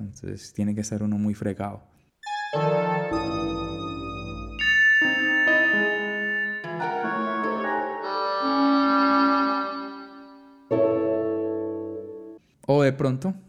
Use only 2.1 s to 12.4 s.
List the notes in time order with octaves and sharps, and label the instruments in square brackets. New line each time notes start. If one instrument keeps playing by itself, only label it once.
[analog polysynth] G#5 A6
[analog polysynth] D#3 F3 A4 [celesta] D5
[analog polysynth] A1 G2 D#6 [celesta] E4
[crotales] A6 C#7 F7
[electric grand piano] C4 D#4
E4 D#5
G#3
[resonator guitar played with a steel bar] E3 [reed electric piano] F4 G#6
[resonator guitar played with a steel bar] A#4 G5 A#5 [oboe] F#5
[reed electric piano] A3 E4 [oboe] C#5
[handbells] E5 C6
[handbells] D#4 G4 C5 [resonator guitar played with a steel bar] A4
[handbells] C#5 [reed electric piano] G5 G#5 F#6 [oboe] A#5
[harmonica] G3 [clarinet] A4
[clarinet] C#4
[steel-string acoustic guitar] G2 E4 A4 C#5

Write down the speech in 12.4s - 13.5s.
O de pronto,